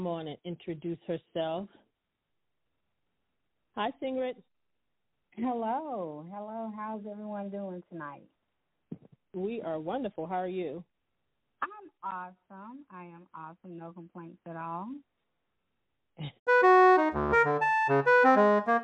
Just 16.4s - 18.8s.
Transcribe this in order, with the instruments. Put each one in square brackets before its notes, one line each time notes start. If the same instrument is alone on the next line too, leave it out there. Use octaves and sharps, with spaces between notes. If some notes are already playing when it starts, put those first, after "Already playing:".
[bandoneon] B4
F#4
D#4
D2
A#4
D3
A5
C#3
B4
C4
G#3
A#3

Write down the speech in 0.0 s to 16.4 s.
on and introduce herself. Hi, Singrid. Hello. Hello. How's everyone doing tonight? We are wonderful. How are you? I'm awesome. I am awesome. No complaints at all.